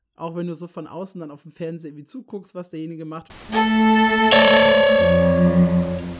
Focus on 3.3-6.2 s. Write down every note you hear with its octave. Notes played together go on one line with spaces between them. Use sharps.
A3 A4
C#5 D5
F2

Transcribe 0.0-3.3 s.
Auch wenn du so von außen dann auf dem Fernseher irgendwie zuguckst, was derjenige macht